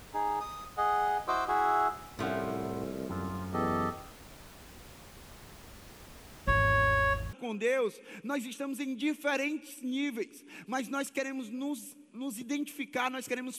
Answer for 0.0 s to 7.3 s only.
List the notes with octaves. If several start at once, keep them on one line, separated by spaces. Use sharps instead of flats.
D#4 G#4
D#6
G#4 D#5 F#5
E4 F#4 C5 D#5 D6 E6
E4 F#4 G#4 E5
C2 A2 F3 A3 C#4 C5 F#5
F#2 F4
E2 G4 A4 D#5
G#1 E2 C#5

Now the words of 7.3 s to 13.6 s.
com Deus nós estamos em diferentes níveis, mas nós queremos nos nos identificar, nós queremos